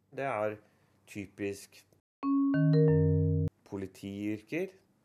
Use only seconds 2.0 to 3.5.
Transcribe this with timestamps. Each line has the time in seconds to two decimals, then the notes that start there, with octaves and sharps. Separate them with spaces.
2.23 C#4
2.54 D#3
2.73 A#4
2.88 F#2